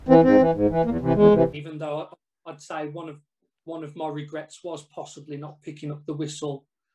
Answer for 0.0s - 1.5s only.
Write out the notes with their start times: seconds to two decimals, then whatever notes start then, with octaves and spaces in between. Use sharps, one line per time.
0.08 E3 C4
0.23 G#2 C4
0.39 E3
0.54 G#2
0.69 E3
0.85 E2 A#3
1.00 C3 E3
1.15 E2 G#3
1.31 C3 E3